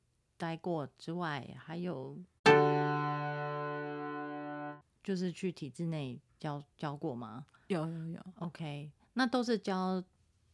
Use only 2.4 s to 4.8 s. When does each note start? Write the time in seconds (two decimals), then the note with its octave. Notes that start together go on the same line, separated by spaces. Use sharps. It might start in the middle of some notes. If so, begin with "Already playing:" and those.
2.46 D3 F#4 G4 A4 A5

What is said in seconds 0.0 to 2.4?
待过之外，还有